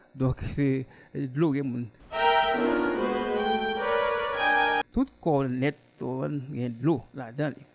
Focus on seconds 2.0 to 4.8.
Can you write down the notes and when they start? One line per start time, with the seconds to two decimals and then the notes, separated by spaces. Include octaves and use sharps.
2.13 A#4 E5 G5 A#5
2.53 D#3 B3 C#4 D4 F4 A#4
2.96 G#3 A#3 B3 F#4 B4 C5
3.38 A3 G5
3.77 A#4 B4 C#5 D5
4.33 D4 A#4 D#5 G5 G#5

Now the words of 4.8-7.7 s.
Tout kor net ton gen dlo la dan li.